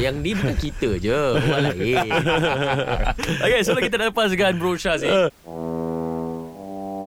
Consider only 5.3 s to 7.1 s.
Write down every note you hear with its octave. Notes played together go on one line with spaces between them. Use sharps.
E2
G2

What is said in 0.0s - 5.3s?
Yang ni bukan kita je Orang lain. Okay sebelum kita nak lepaskan Bro Syaz ni.